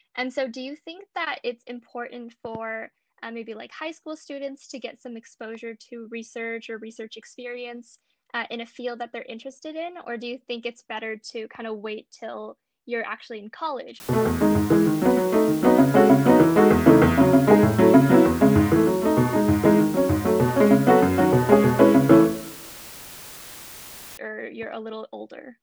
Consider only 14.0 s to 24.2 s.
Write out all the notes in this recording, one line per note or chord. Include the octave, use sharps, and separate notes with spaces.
B2 A3
E2
D#3 G#3 D#4
G#2
E3 G#3
D#3
F#3 B3
F#3
A3 D#4
D#3
F#3 B3 D#4
C#3
G#3 C#4 F#4 A4
C#3
F#3 B3 D#4
E3
G#3 D#4 F#4 A4
E2
C#3 E3 A3 D#4
E2
C#3 F#3
C#3
G#3 D#4 G#4
A2
F#3 A3 E4
C#3
F#3 B3 E4
E2
C#3 G#3
G#2
E3 A3
F#3
A3 D#4
B2
G#3 D#4
G#2
E3 G#3 D#4
D#3
F#3 C#4
G#2
F#3 A3
B2
G#3 C#4
C#3
F#3 B3 F#4 A4
F#2
D#3 F#3 C#4 F#4
B2
G#3 C#4 G#4
B2
G#3 C#4 E4 B4
C#3
E3 A3 C#4 E4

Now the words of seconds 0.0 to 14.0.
And so, do you think that it's important for uh, maybe like high school students to get some exposure to research or research experience uh, in a field that they're interested in? Or do you think it's better to kind of wait till you're actually in college